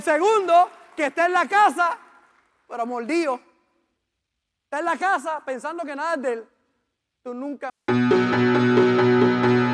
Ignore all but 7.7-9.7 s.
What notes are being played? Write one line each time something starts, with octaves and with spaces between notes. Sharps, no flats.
B2
F#3
B2
B2
F#3
B2
F#3
B2